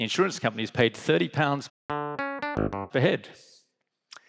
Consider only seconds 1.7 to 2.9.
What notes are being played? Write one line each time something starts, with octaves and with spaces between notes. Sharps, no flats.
D3
C#4
D4
G#1
G2